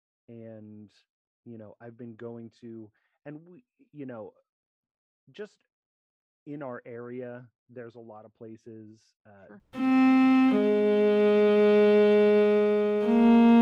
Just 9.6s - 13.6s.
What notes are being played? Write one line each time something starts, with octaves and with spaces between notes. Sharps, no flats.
C4
G#3
A#3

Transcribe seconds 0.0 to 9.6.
and you know i've been going to and we you know just in our area there's a lot of places uh, Sure.